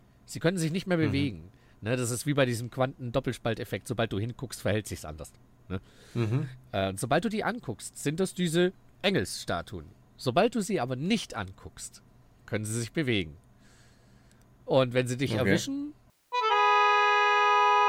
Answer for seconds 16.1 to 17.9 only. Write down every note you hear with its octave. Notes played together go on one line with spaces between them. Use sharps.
B4
A4
G#4 B4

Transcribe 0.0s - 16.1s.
Sie können sich nicht mehr mhm. bewegen. Ne, das ist wie bei diesem Quanten-Doppelspalteffekt. Sobald du hinguckst, verhält sich's anders. Ne? Mhm. Äh, sobald du die anguckst, sind das diese Engelsstatuen. Sobald du sie aber nicht anguckst, können sie sich bewegen. Und wenn sie dich okay. erwischen,